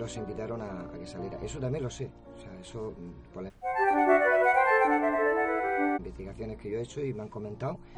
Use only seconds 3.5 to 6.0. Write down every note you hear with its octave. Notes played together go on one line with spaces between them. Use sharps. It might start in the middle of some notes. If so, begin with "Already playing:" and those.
C5 F#5
G4 A5
G5
D4 F#5
F#4 E5
B4 D5
E5
B4 F#5
C5 G5
A4 A5
G5
D4 F#5
C5 E5
A4 E5
D5
E4 F#5
B4
G4
D4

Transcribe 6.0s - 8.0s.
investigaciones que yo he hecho y me han comentado,